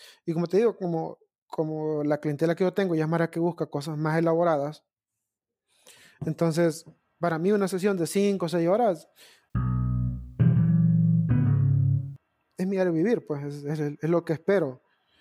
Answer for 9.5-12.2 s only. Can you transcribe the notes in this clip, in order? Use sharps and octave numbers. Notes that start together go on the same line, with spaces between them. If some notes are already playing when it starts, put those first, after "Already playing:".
B1
G2 B2 E3 F3
A#2 E3 F#3
D2 A#2 D3 B3
G#2 C#3